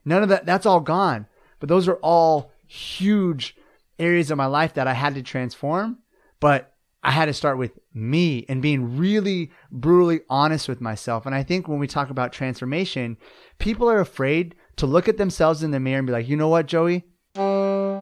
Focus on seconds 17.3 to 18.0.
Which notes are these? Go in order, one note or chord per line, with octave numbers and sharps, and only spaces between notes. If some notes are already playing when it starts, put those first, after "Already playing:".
G3